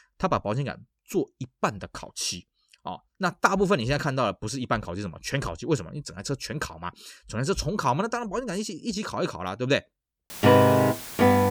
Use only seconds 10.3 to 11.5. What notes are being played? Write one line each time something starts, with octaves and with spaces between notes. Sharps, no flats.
G#2 C3 D#3 B4
G2 B3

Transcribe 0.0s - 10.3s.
他把保险杆做一半的烤漆。哦，那大部分你现在看到的不是一半烤漆，什么全烤漆？为什么？你整台车全烤嘛，整台车重烤嘛，那当然保险杆一起一起烤一烤啦，对不对？